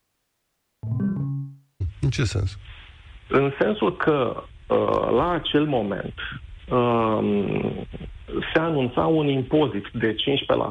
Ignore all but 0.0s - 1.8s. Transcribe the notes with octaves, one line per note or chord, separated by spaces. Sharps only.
A2
C3
G3
F3
C#3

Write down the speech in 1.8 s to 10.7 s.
În ce sens? În sensul că uh, la acel moment uh, se anunța un impozit de